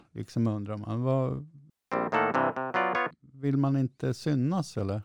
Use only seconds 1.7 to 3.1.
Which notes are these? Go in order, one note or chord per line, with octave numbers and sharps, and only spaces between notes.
A#1 G3 C4
A2 D#3 A#3 A4 F#5
G2 C3 E3
C3
F#3 B3 F4 D5
B3 F4 C#5